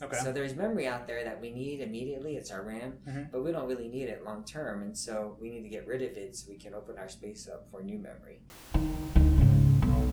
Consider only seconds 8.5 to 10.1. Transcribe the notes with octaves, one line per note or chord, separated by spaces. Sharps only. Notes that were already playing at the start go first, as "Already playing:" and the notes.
D#3
D2 D#3
G#2 C#3
B1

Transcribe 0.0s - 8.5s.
Okay. So there's memory out there that we need immediately. It's our RAM, Mhm. but we don't really need it long term, and so we need to get rid of it so we can open our space up for new memory.